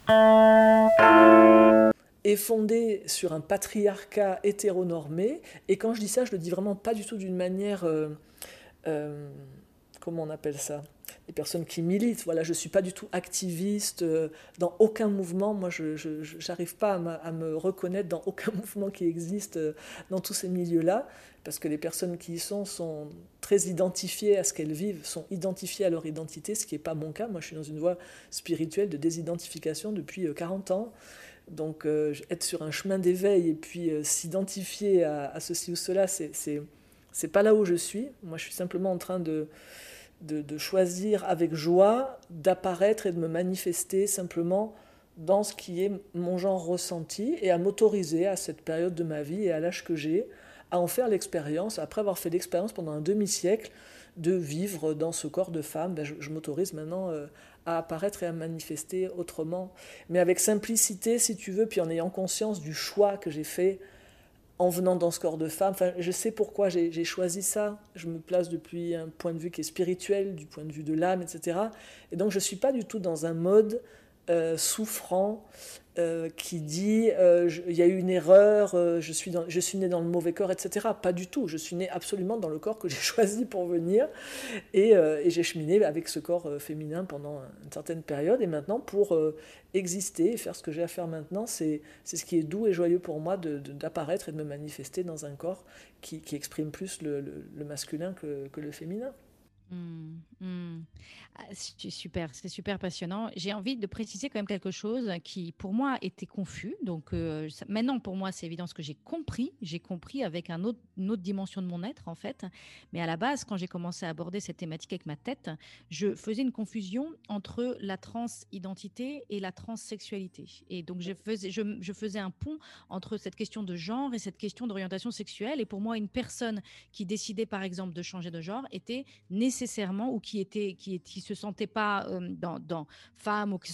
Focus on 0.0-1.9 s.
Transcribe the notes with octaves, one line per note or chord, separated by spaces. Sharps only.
A3 E5
A2 F4 A4